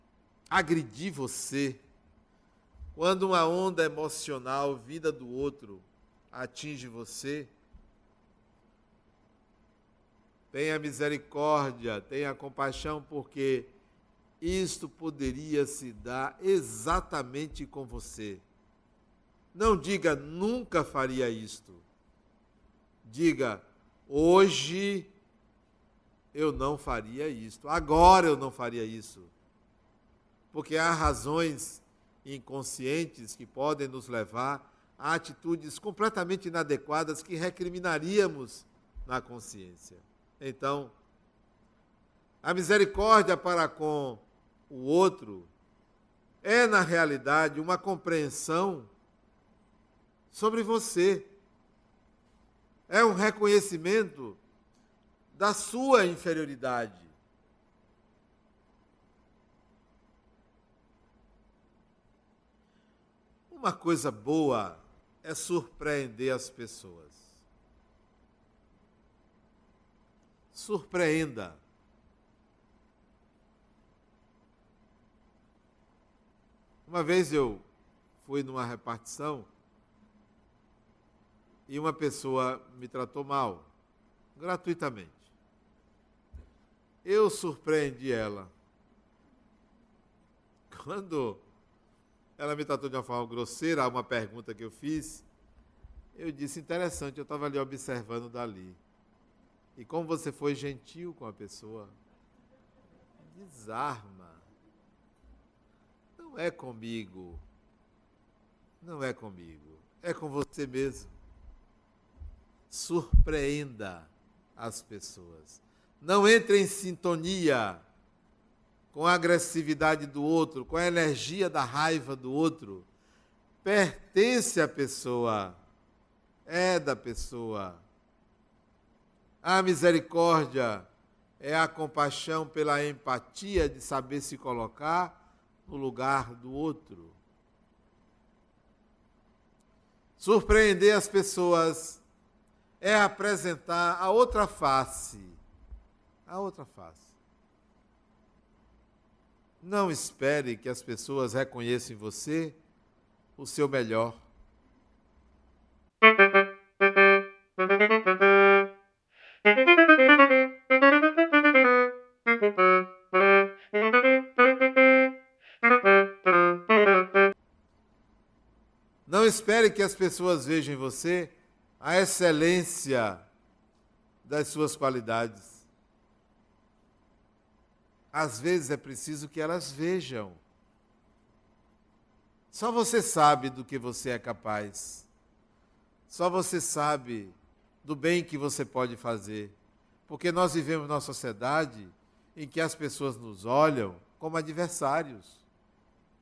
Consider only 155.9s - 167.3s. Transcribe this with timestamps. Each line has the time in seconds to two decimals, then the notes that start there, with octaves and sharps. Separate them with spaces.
156.03 A3
156.19 G3
156.34 G3
156.81 G3
156.96 G3
157.59 F#3
157.69 G3
157.80 G#3
157.90 A3
158.06 F#3
158.21 G3
159.46 G#3
159.57 C4
159.67 F4
159.77 E4
159.88 D#4
159.98 C4
160.08 D4
160.18 C#4
160.30 C4
160.70 C4
160.82 C#4
160.92 D4
161.02 D#4
161.17 E4
161.33 D4
161.44 D4
161.54 C4
161.64 B3
162.27 A#3
162.42 G#3
162.58 F#3
163.14 F#3
163.20 G3
163.74 G#3
163.82 A3
163.93 B3
164.03 C4
164.38 B3
164.45 C4
164.61 C4
164.76 C4
165.64 A#3
165.70 B3
165.85 G3
166.26 F#3
166.32 F3
166.69 A3
166.77 G#3
166.86 G3
166.94 F#3
167.15 G3